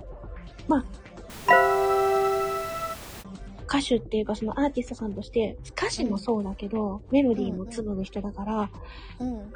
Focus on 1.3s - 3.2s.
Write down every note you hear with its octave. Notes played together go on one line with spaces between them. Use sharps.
G4 C5 E5 F5 B5 E6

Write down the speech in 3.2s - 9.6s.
歌手っていうかそのアーティストさんとして、歌詞もそうだけど、メロディーも紡ぐ人だから、うん。